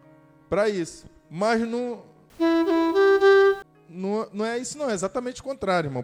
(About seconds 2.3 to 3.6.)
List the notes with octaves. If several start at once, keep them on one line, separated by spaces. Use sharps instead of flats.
E4
G4
E4
G4
G4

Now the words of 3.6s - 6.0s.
não, não é isso, não, é exatamente o contrário, irmão.